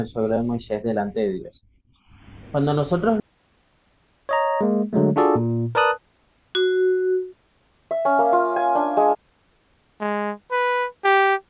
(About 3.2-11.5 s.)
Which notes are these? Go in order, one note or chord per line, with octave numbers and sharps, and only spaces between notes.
C#5 D#5 A#5
G#3 A#3
D3 F#3 G#3 A3
D4 F4 F#4 G#4 A4 D5
A#2
A#4 B4 D5 A5 D#6 F#6
F#4
E5
C#4
A#3
F4
G#5
D4
G#3
G#3
B4
G4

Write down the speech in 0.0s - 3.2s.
el suegro de Moisés delante de Dios. Cuando nosotros